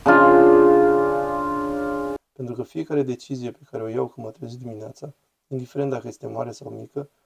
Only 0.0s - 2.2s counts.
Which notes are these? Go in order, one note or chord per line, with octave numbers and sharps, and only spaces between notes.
C#3 D4 F4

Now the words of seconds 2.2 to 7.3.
pentru că fiecare decizie pe care o iau când mă trezesc dimineața, indiferent dacă este mare sau mică,